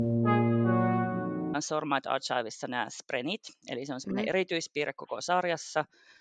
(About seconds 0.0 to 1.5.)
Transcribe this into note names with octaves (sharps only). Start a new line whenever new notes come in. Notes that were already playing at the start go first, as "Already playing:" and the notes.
Already playing: A#2
G#3 G#4
F#3 F#4
F2 D#3 F#3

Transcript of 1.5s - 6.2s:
on Sormite Archivissa, nämä sprenit, eli se on semmoinen Mm. erityispiirre koko sarjassa,